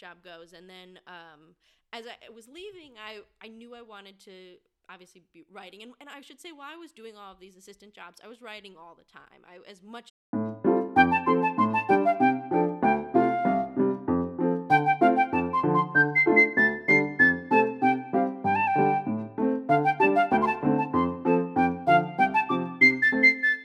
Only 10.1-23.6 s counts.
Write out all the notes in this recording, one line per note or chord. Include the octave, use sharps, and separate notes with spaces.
A2
G3 C4 F4 A4
F2 G5
A5
F3 C4 A4 C6
A5
A2 C6
A5
G3 D4 G4 G5
F5
C3 G5
F3 D4 A4 G5
D2 G5
C3 A3 F4 F5
C2
C3 G3
F2
F3 C4 A4
D3 G5
G5
A3 C4 F4 F5
G5
F2 A5
C6
D3 F3
C6
D3 G6
C7
A3 D4 F4 A4
C7
D2 A6
D3 G3 D4 C7
F2 A6
C3 A3 C4 A4 A5
C3 G5
G3 C4 G4 F5
G2 G5
A5
G5
D3 G3
A2
A3 C4
D3 F5
G5
G3 D4 G4 A5
F5
D2 G5
C6
A5
D3 A3 C4
A5
F2 C6
F3 C4 A4 A5
F2 G5
D3 F3 F5
C2 G5
A5
C3 F3 C4 D6
C3 C7
A6
A3 C4
C7
A6